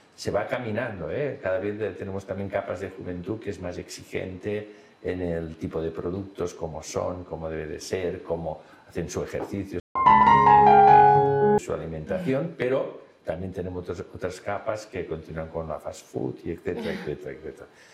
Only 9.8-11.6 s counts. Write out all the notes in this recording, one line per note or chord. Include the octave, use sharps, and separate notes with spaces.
C6
C#2 A5 B5
B5
A#5 C6
C#3
G#5 A#5
G#3
F5 G5
C#3 F#5 G#5
C#3
G#3